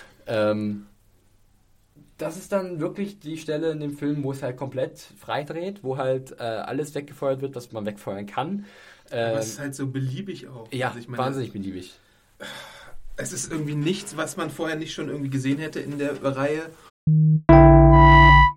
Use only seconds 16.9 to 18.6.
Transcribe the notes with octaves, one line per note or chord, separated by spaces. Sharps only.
D#3
A#1 D3 E4 G5
B5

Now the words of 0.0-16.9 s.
Ähm, das ist dann wirklich die Stelle in dem Film, wo es halt komplett freidreht, wo halt äh, alles weggefeuert wird, was man wegfeuern kann. Aber Ähm, es ist halt so beliebig auch. ja, Also ich meine, wahnsinnig beliebig. Es ist irgendwie nichts, was man vorher nicht schon irgendwie gesehen hätte in der Reihe